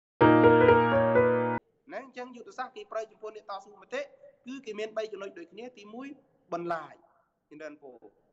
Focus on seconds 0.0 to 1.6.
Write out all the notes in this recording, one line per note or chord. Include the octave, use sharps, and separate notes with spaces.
A#2 A#3 D#4
A#4
B4
A#4
C#5
B4